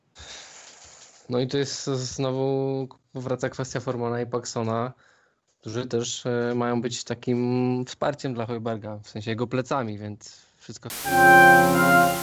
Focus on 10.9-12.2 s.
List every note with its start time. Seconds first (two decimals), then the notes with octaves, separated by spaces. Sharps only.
11.06 F2 C#3 F3 C4 G5
11.73 F5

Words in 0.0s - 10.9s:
No i to jest znowu wraca kwestia Formana i Paxona, którzy też e, mają być takim wsparciem dla Hojberga, w sensie jego plecami, więc wszystko